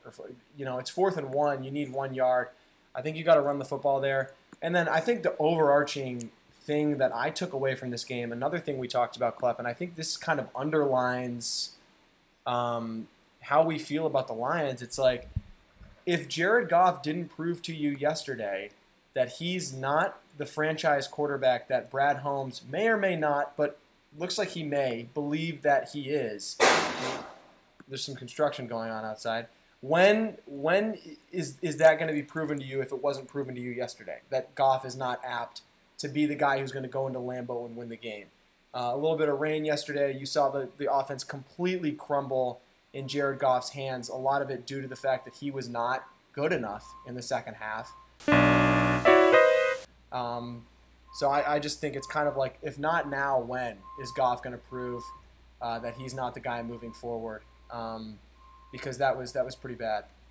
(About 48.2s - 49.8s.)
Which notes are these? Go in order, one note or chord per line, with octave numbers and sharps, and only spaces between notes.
B1 D4
E4 F#4 C#5 D5 E5
B4 C5 D#5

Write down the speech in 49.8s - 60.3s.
Um, so I, I, just think it's kind of like, if not now, when is Goff going to prove uh, that he's not the guy moving forward? Um, because that was that was pretty bad.